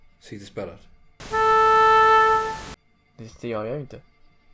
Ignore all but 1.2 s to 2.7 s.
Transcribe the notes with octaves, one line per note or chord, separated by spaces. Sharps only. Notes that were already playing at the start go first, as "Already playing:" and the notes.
A4